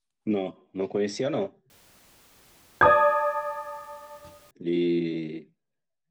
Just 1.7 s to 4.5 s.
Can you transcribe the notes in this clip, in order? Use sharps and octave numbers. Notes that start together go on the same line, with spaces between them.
D5 A5 D#6 G#6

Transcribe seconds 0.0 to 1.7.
Não, não conhecia não.